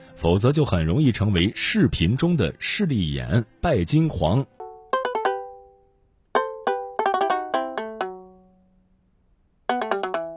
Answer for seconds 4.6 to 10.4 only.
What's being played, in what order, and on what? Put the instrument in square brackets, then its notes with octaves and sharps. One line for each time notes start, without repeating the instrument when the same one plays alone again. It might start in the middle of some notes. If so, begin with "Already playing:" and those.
Already playing: [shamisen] F#4 A4
C5
B4
A4
G4 B4
A4 C5
G4 B4
A4
G4
F#4
E4 G4
D#4 F#4
C4 E4
A3
F#3
B3
A3
G3
F#3
E3